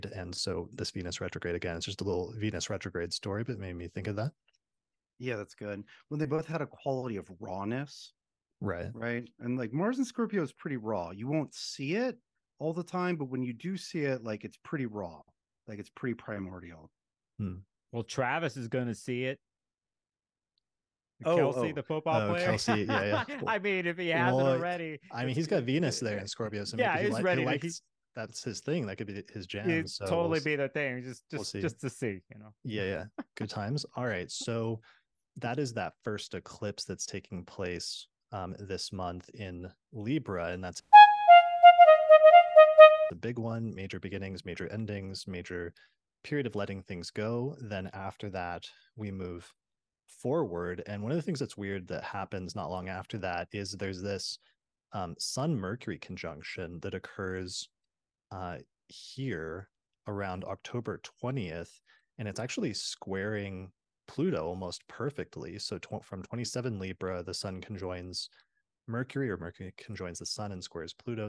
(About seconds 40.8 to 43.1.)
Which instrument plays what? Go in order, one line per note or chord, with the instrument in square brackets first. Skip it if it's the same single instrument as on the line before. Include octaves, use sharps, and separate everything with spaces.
[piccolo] G#5
F5
F5
F5
D#5
D#5
D#5
F5
D#5
D#5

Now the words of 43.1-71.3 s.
a big one. Major beginnings, major endings, major period of letting things go. Then after that, we move forward. And one of the things that's weird that happens not long after that is there's this um, Sun Mercury conjunction that occurs uh, here around October 20th, and it's actually squaring Pluto almost perfectly. So tw- from 27 Libra, the Sun conjoins Mercury, or Mercury conjoins the Sun and squares Pluto.